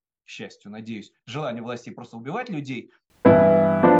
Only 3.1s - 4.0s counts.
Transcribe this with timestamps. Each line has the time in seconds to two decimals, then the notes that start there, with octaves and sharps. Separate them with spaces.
3.25 G2 E3 B3 E4 B4
3.83 F3 B3 D4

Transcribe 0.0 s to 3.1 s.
к счастью, надеюсь, желания власти просто убивать людей,